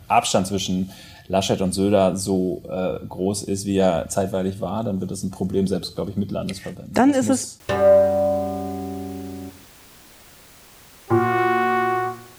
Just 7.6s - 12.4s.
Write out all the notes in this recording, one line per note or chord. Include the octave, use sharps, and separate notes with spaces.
F#2 G3
A#2 F#4